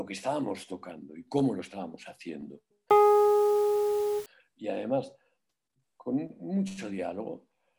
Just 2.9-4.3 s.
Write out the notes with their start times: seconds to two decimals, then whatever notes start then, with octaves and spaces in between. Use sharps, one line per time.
2.91 G#4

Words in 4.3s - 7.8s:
y además con mucho diálogo.